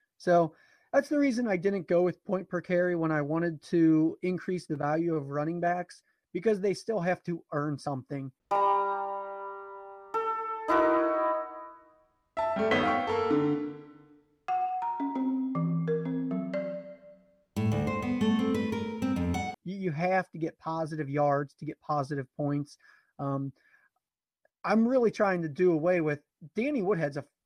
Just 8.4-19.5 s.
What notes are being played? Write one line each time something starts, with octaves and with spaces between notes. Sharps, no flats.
G3 A#5
A4
D#4 E4 F#4 A#4
E5 A5
G3 A3
G#1 B3 C#5 E6 B6 G7
F5 G5 C#6
A#3 A4
D3
F#5
A#5
C#4
C4
E3
A#4
C4
F#3
D5
A2
D2
C5
B3
A3
C4
B4
A#4
C4
F2
F#5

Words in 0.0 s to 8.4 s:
So that's the reason I didn't go with point per carry when I wanted to increase the value of running backs because they still have to earn something.